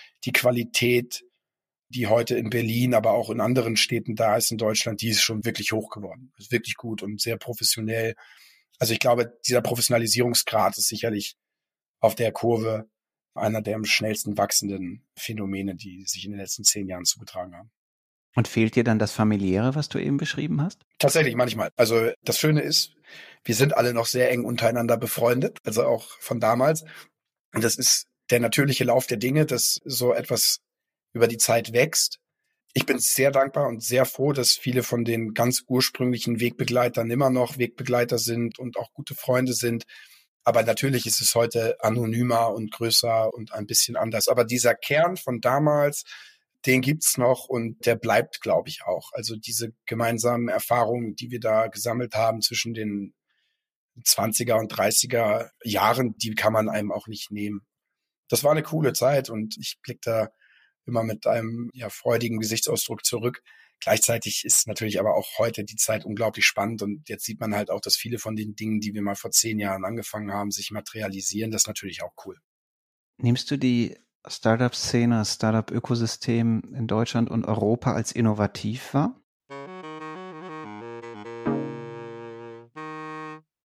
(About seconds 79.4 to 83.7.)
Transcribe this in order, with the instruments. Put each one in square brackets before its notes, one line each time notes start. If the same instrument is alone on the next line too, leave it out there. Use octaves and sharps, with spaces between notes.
[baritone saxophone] C#3
F#3
D#3
D#3
F#3
D#3
F#3
D#3
G#2
A#2
A#2
G#2
A#2
[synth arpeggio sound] C#3 A#3 D#4
[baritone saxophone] D#3